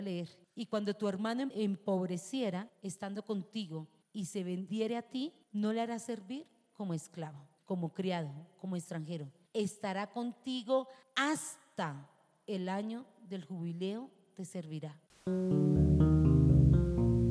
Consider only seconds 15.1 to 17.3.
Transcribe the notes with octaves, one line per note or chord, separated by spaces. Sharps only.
F#3
D3
D#2
D#3
C3
C2
F3
A#2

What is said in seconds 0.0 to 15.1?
leer. Y cuando tu hermano empobreciera estando contigo y se vendiere a ti, no le harás servir como esclavo, como criado, como extranjero. Estará contigo hasta el año del jubileo, te servirá.